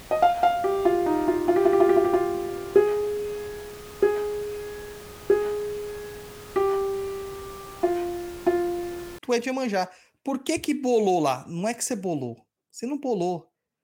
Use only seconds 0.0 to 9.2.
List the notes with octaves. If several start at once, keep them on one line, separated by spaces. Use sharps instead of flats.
D#5
F5
F5
G4
F4
D#4
F4
F4
G4
F4
G4
F4
G4
F4
G4
F4
G#4
G#4
G#4
G4
F4
F4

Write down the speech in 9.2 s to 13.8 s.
Tu é de Iemanjá. Por que que bolou lá? Não é que você bolou. Você não bolou.